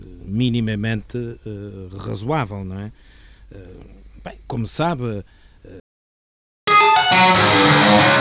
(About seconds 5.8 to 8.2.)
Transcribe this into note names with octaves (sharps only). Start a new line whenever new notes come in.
G#4
A5
F#5
F#3
G#2
G2
D2
G#2
C#2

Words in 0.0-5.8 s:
minimamente uh, razoável, não é? Uh, bem, como sabe,